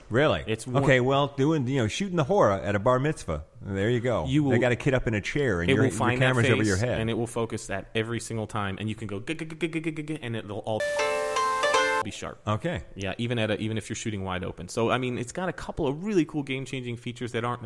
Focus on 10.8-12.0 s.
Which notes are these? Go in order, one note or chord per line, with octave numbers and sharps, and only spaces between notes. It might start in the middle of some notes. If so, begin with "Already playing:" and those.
Already playing: D5
C4 A4
C5
D5
D4 A4 C5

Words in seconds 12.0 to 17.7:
be sharp. okay. Yeah, even at a, even if you're shooting wide open. So I mean, it's got a couple of really cool game changing features that aren't